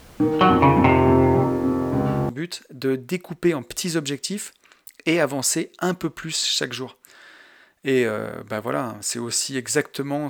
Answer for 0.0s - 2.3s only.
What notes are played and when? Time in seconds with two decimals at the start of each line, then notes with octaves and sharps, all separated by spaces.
0.20 D#3
0.41 F#3
0.49 F2
0.62 C#3
0.77 F2
0.84 C3
1.06 F2
1.34 F2
1.64 C3
1.92 C#2